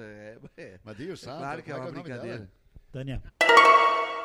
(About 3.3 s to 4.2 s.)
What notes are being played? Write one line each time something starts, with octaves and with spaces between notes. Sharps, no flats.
E5
A#4
C#6
E5